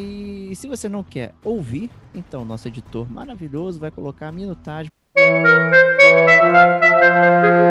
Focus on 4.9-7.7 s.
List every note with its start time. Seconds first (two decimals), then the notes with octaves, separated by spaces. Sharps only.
5.17 E3 C#5
5.44 A#4
5.72 C5
5.99 E3 C#5
6.27 E5
6.40 F3
6.54 F5
6.81 F3 E5
7.02 C5
7.22 C5
7.43 G#4